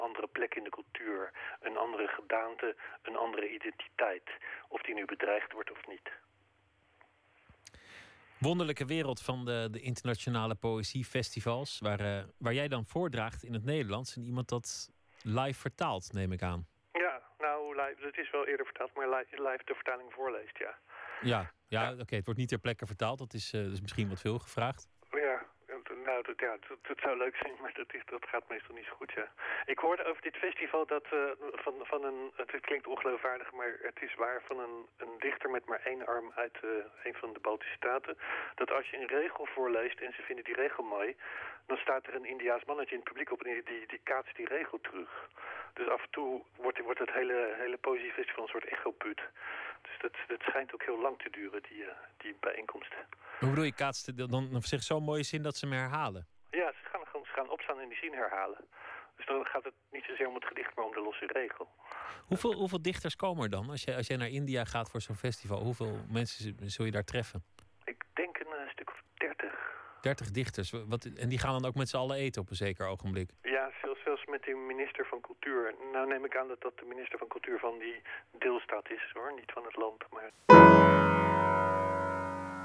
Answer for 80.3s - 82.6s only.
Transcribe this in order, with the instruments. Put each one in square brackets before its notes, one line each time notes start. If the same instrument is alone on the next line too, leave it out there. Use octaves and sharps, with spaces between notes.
[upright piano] F#2 E3 G#3 B4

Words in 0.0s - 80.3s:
andere plek in de cultuur, een andere gedaante, een andere identiteit. Of die nu bedreigd wordt of niet. Wonderlijke wereld van de, de internationale poëziefestivals, waar, uh, waar jij dan voordraagt in het Nederlands en iemand dat live vertaalt, neem ik aan. Ja, nou, live, het is wel eerder vertaald, maar live, live de vertaling voorleest, ja. Ja, ja, ja. oké, het wordt niet ter plekke vertaald, dat is, uh, dat is misschien wat veel gevraagd. Nou, dat, ja, dat, zou leuk zijn, maar dat, dat gaat meestal niet zo goed, ja. Ik hoorde over dit festival dat uh, van, van een... Het klinkt ongeloofwaardig, maar het is waar van een, een dichter met maar één arm uit uh, een van de Baltische Staten. Dat als je een regel voorleest en ze vinden die regel mooi... dan staat er een Indiaas mannetje in het publiek op en die, die, kaatst die regel terug. Dus af en toe wordt, wordt het hele, hele poëziefestival een soort echoput. Dus dat, dat schijnt ook heel lang te duren, die, uh, die bijeenkomsten. Hoe bedoel je, kaatst dan, dan zegt zo'n mooie zin dat ze me herhalen? Ja, ze gaan, ze gaan opstaan en die zin herhalen. Dus dan gaat het niet zozeer om het gedicht, maar om de losse regel. Hoeveel, hoeveel dichters komen er dan? Als jij, als jij naar India gaat voor zo'n festival, hoeveel mensen zul je daar treffen? Ik denk een, uh, stuk of dertig. Dertig dichters. Wat, en die gaan dan ook met z'n allen eten op een zeker ogenblik? Ja, zelfs, zelfs met de minister van Cultuur. Nou neem ik aan dat dat de minister van Cultuur van die deelstaat is, hoor. Niet van het land, maar...